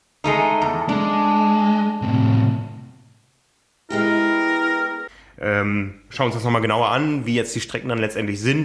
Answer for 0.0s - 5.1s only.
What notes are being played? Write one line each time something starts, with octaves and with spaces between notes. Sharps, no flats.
G#3 A3 D#4
E2
G#3 D4
A2 C3
G#3 B3 E4 G4 A#4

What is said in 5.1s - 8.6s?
ähm, schauen uns das nochmal genauer an, wie jetzt die Strecken dann letztendlich sind.